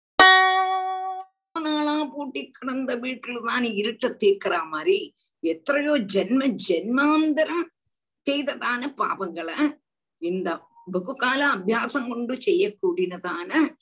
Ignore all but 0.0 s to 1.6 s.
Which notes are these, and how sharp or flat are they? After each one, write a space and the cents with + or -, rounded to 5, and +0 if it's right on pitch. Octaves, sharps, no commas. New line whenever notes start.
F#4 +25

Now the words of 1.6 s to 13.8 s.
நாளா பூட்டி கிடந்த வீட்டுல தான் இருட்ட தீர்க்கிற மாதிரி எத்தனையோ ஜென்ம ஜென்மாந்தரம் செய்ததான பாவங்களை இந்த பகுகால அபியாசம் கொண்டு செய்யக்கூடியதான